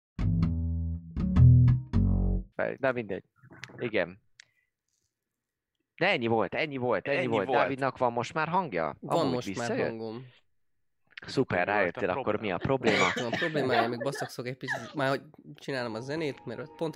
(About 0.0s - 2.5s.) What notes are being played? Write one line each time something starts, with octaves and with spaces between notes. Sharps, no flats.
G1 E3
E2
D2 F#3
E2 B2
D#4
F#1 F#3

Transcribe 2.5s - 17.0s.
fej. Na mindegy. Igen. De ennyi volt, ennyi volt, ennyi, Ennyi volt. volt. Dávidnak van most már hangja? Van Amúgy most már visszajött? hangom. Szuper, rájöttél, akkor probléma? mi a probléma? A problémája, még basszakszok egy picit, már hogy csinálom a zenét, mert pont